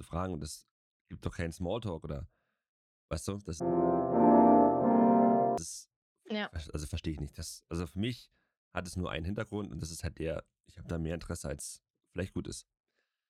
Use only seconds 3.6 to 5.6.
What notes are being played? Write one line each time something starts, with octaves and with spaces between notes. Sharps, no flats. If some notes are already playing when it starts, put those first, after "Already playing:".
Already playing: E2 C3 F3
E2 C3 F3 A#3 D4
D2 C3 G3 A#3 F4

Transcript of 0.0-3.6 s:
fragen und das gibt doch keinen Smalltalk oder weißt du, das